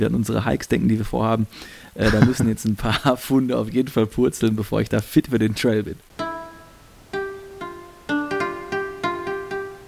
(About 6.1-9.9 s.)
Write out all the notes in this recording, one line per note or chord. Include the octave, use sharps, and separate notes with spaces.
E4
G4
F4
D4
G4
F4
G4
F4
G4
G4